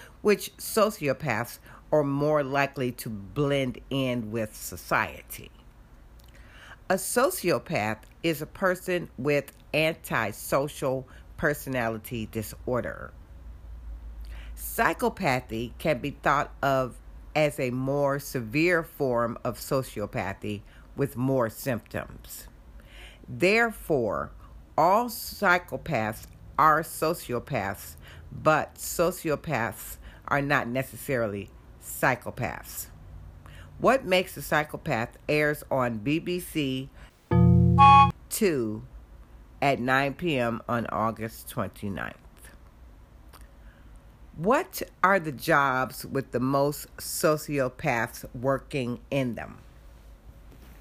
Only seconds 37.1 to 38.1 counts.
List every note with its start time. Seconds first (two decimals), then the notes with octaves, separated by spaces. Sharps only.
37.31 F2 B2 F3
37.77 G#5 C#6